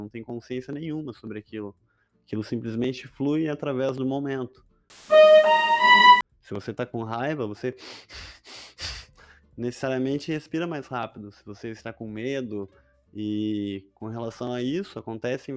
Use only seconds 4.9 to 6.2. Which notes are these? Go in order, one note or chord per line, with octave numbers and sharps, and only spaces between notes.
D#5
A#5
B5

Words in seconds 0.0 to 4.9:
não tem consciência nenhuma sobre aquilo. Aquilo simplesmente flui através do momento.